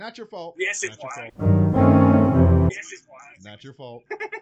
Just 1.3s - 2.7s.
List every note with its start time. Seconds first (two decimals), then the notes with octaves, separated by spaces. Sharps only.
1.41 G2 D#3 F#3
1.74 G2 D#3 A3 C4 C#4
2.32 F2 C3 E3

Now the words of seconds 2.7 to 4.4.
Yes, it was. Not your fault.